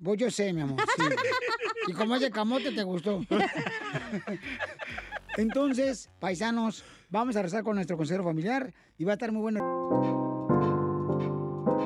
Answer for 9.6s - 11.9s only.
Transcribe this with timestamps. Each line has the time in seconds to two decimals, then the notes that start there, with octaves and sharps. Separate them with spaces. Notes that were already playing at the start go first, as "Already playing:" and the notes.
Already playing: F3 C4 F4 C5
9.90 C3 G3 C4 D#4 B4
10.49 G2 D3 G#3 B3 F4
11.08 D3 G3 C4 F4
11.66 G#3 C4 D#4 B4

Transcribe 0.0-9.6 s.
Vos yo sé, mi amor, sí. y como es de camote, te gustó. Entonces, paisanos, vamos a rezar con nuestro consejero familiar y va a estar muy bueno